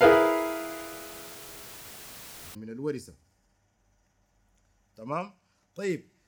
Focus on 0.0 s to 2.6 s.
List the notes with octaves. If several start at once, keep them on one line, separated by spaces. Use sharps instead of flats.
E4 G#4 A#4 B4 F5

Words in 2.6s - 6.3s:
من الورثة. تمام؟ طيب